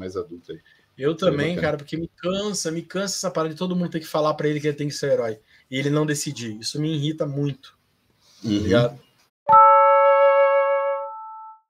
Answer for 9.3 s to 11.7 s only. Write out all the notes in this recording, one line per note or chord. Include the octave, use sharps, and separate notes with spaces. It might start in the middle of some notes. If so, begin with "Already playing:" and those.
C#5 A5 E6